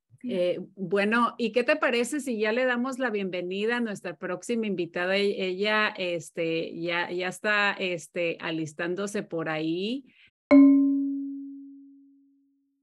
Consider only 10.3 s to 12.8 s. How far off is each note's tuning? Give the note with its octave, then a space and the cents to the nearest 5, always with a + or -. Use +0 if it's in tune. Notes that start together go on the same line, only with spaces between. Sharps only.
C#4 +0 D5 +0